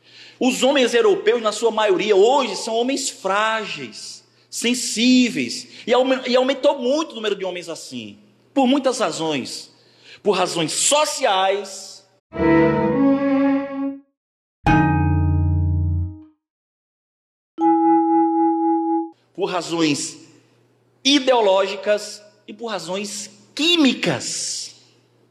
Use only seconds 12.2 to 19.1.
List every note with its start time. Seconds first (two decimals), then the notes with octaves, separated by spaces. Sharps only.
12.34 D2 G3 E4 A#4 B4
12.90 C#4
14.66 F2 D3 D#4 E4 G#5
17.58 E4 G#5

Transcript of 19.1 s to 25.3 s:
por razões ideológicas e por razões químicas.